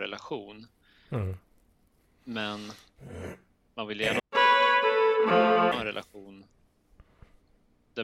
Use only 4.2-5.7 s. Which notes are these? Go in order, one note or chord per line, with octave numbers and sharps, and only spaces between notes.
B4 C#5
A4
F3 A3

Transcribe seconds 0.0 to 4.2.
relation, mm. men man vill gärna